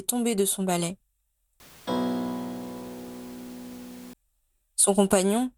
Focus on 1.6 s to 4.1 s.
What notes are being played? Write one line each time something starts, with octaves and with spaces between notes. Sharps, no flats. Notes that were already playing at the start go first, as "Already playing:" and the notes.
B1 G#2 E4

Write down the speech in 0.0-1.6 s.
tombé de son balai.